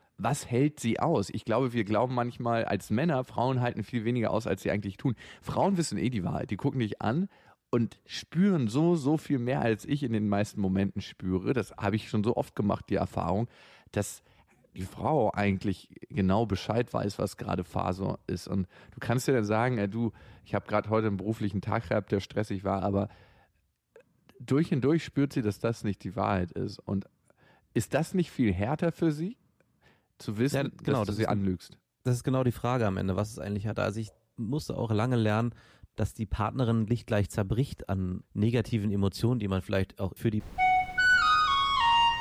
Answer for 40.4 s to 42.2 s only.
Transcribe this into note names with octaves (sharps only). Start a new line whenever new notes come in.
F#5
F#6
F6
D#6
C#6
C6
A#5